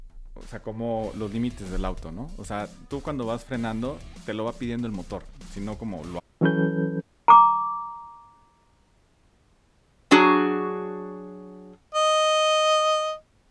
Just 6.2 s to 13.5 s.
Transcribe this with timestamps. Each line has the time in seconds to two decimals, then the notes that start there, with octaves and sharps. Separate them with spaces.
6.41 E3 F#3 C#4 A4 B4 G6
7.28 A#5 D6
10.11 F#3 D4 F#4 G#4
11.95 D#5